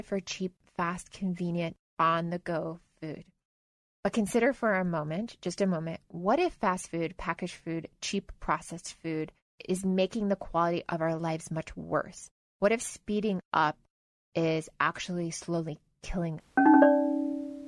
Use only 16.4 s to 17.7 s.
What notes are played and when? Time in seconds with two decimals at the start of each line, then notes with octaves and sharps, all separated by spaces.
16.57 C#4
16.66 D#4
16.74 C#4
16.82 D5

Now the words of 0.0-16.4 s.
for cheap, fast, convenient, on the go food. But consider for a moment, just a moment, what if fast food, packaged food, cheap processed food is making the quality of our lives much worse? What if speeding up is actually slowly killing